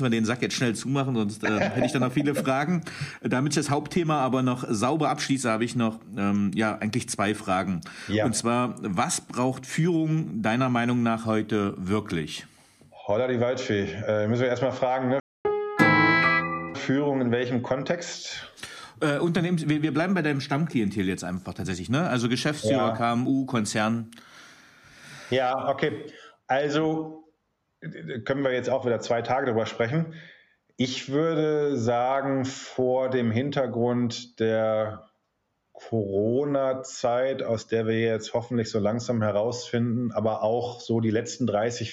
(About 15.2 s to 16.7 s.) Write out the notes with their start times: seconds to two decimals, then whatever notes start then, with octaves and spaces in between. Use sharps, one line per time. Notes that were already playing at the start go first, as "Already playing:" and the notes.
15.45 G#4
15.79 E2 A2 D#3 E3 C4 E4
16.22 D6 B6 D#7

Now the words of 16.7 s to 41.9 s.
Führung in welchem Kontext? Äh, Unternehmens, wir, wir bleiben bei deinem Stammklientel jetzt einfach tatsächlich, ne? Also Geschäftsführer, ja. KMU, Konzern. Ja, okay. Also können wir jetzt auch wieder zwei Tage darüber sprechen. Ich würde sagen, vor dem Hintergrund der Corona-Zeit, aus der wir jetzt hoffentlich so langsam herausfinden, aber auch so die letzten 30,